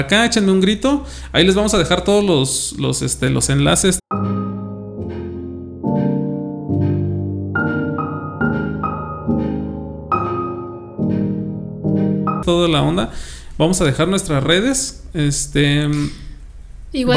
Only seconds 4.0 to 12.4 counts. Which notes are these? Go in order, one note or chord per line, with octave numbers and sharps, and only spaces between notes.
G#1 G#2 G3 D#6
F1 F2 C3 F3
F2 D3 G3 A#3 D4
G2 D3 F3
F2 D#3 A#3 D4 F6
D#6
D#2 D#3 G#3 C4 F6
D#6
D#2 D#3 G#3 C4
G#2 F3 C4 D#6
A#1 G#2 D#3 G3
G#2 D#3 G3
D#6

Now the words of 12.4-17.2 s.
toda la onda. Vamos a dejar nuestras redes. Este. Igual